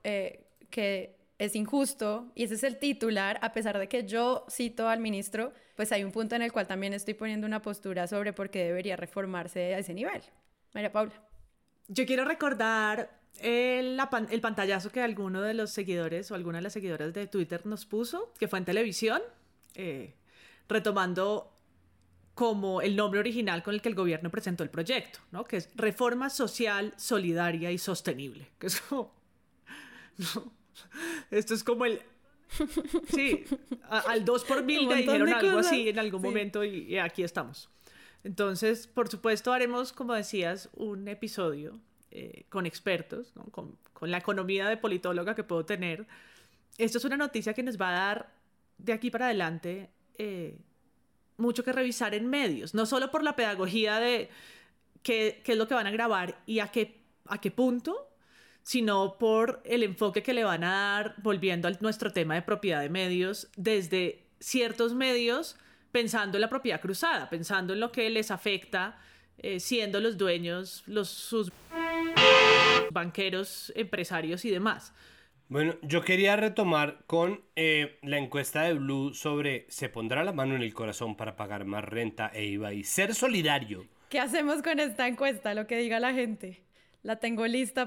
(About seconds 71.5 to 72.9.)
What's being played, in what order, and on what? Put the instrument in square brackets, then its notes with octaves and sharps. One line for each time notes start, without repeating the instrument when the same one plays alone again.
[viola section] E4
[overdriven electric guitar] F3 B3 [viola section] A4 C5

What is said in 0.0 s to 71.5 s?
eh, que es injusto y ese es el titular, a pesar de que yo cito al ministro, pues hay un punto en el cual también estoy poniendo una postura sobre por qué debería reformarse a ese nivel. María Paula. Yo quiero recordar el, el pantallazo que alguno de los seguidores o alguna de las seguidoras de Twitter nos puso, que fue en televisión, eh, retomando como el nombre original con el que el gobierno presentó el proyecto, ¿no? que es Reforma Social, Solidaria y Sostenible, que es como... Esto es como el... Sí, al 2 por mil le dijeron algo así en algún momento y, aquí estamos. Entonces, por supuesto, haremos, como decías, un episodio eh, con expertos, con, con, la economía de politóloga que puedo tener. Esto es una noticia que nos va a dar de aquí para adelante eh, mucho que revisar en medios, no solo por la pedagogía de qué, qué es lo que van a grabar y a qué, a qué punto, sino por el enfoque que le van a dar, volviendo a nuestro tema de propiedad de medios, desde ciertos medios, pensando en la propiedad cruzada, pensando en lo que les afecta, eh, siendo los dueños, los, sus